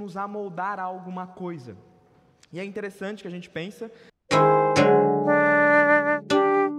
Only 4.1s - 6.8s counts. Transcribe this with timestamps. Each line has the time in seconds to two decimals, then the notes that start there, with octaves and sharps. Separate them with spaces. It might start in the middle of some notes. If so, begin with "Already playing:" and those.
4.31 D#3 G#3 E4 C5
4.76 D3 F#3 G#3
5.25 D4
6.30 D4 G4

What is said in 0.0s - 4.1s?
nos amoldar a alguma coisa. E é interessante que a gente pensa